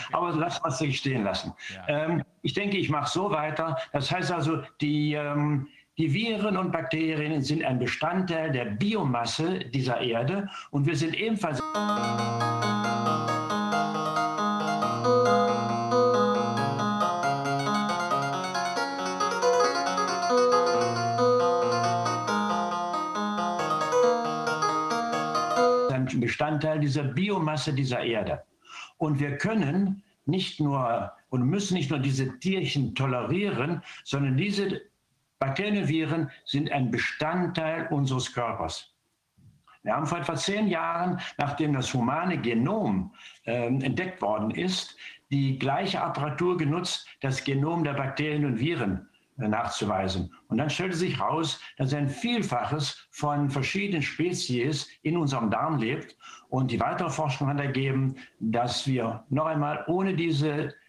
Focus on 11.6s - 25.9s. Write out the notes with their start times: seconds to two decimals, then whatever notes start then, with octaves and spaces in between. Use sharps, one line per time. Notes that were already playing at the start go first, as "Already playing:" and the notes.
Already playing: D#4
11.75 G#3 D#5
11.89 D#5
11.97 A#2
12.04 F#5
12.18 A#2 F#5
12.40 D#4 G#5
12.62 G#3 F#5
12.84 A#2 F5
13.06 D#3 D#5
13.28 D#4 C#5
13.50 G#3 D#5
13.72 D#3 F5
13.95 D#3
14.06 D#5
14.16 D#4 F5
14.38 G#3
14.60 D#3
14.67 F5
14.82 A#2 D#5
15.04 B3
15.25 G#3 F5
15.48 A#2
15.69 A#2
15.91 B3
16.14 G#3
16.35 A#2
16.57 C#3 G#5
16.79 G#3
17.01 F3 D#5
17.23 C#3 F5
17.45 C#3 F5
17.59 F#5
17.66 G#3
17.74 F#5
17.89 F3 F#5
18.00 F5
18.11 C#3 D#5
18.22 F5
18.33 F#3
18.44 F#5
18.55 F4 G#5
18.65 F#5
18.76 C#4 A#4
18.99 F#3
19.06 F#4
19.20 F#3 G#4
19.31 A#4
19.42 F4 B4
19.53 B4
19.60 G#4
19.64 C#4 F#4
19.75 F4
19.86 F#3 F#4
19.97 G#4
20.08 F4 F#4
20.22 F4
20.30 B3
20.37 F#4
20.52 F3 G#4
20.67 F4
20.74 A#2
20.81 F#4
20.96 F4
21.18 B3
21.40 F3
21.62 A#2
21.72 F4
21.84 F3 F#4
22.06 D#4 F#4
22.28 G#3 A#4
22.50 F3
22.71 F3
22.94 D#4
23.15 G#3
23.38 F3
23.59 D#3 C#5
23.70 D#5
23.81 D#4 C#5
23.92 B4
24.03 A#3
24.25 D#3
24.47 D#3 A#4
24.62 G#4
24.69 D#4
24.90 A#3 A#4
25.13 D#3 C#5
25.35 F4 D#5
25.51 D#5
25.56 B3 F5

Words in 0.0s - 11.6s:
Aber lass uns sich stehen lassen. Ja. Ähm, ich denke, ich mache so weiter. Das heißt also, die ähm, die Viren und Bakterien sind ein Bestandteil der Biomasse dieser Erde und wir sind ebenfalls